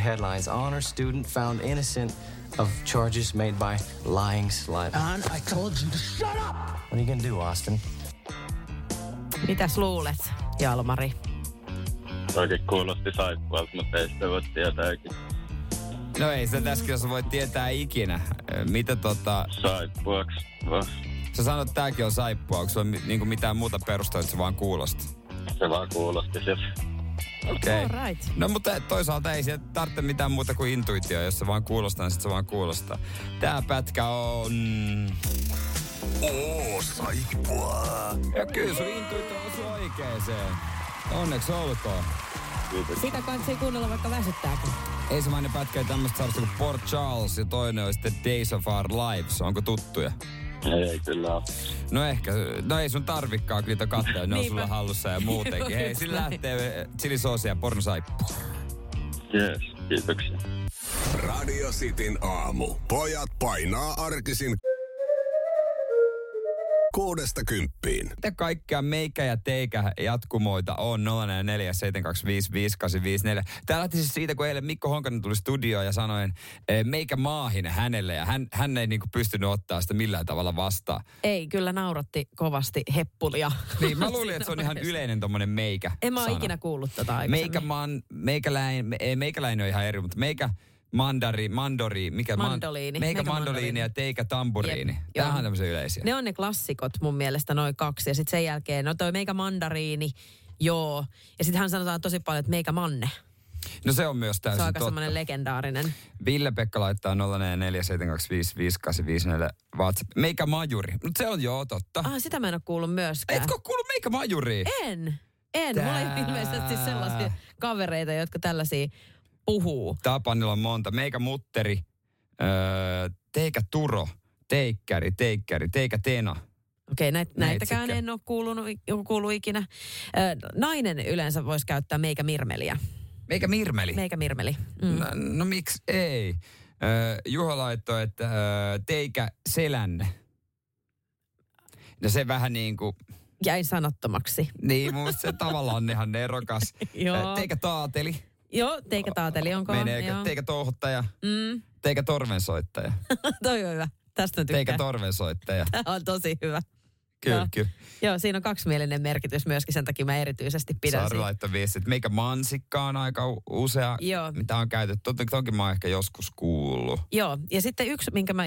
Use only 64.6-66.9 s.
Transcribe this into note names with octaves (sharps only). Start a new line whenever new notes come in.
C5
C#5
D5
C#5
D#5
E5
D#5
D5
C#5
A#4
A4
D#5
E5
D#5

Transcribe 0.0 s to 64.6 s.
headlines. Honor student found innocent of charges made by lying slut. Alan, I told you to shut up! What are you to do, Austin? Mitäs luulet, Jalmari? Toikin kuulosti saippualta, mutta ei sitä voi tietääkin. No ei se tässä jos voi tietää ikinä. Mitä tota... Saippuaksi vaan. Sä sanot, että tääkin on saippua. Onko sulla niinku mitään muuta perustaa, että se vaan kuulosti? Se vaan kuulosti siltä. Okei. All right. No mutta toisaalta ei sieltä tarvitse mitään muuta kuin intuitio. Jos se vaan kuulostaa, niin sit se vaan kuulostaa. Tää pätkä on... Oo, saippua. Ja kyllä sun intuitio on oikeeseen. Onneksi olkoon. Sitä kansi kuunnella vaikka väsyttääkin. Ensimmäinen pätkä ei tämmöistä sarjasta kuin Port Charles ja toinen on sitten Days of Our Lives. Onko tuttuja? Ei kyllä. No ehkä, no ei sun tarvikkaa niitä katsoa, ne on sulla hallussa ja muutenkin. Hei, sillä lähtee chilisoosia ja pornosaippua. Jees, kiitoksia. Radio Cityn aamu. Pojat painaa arkisin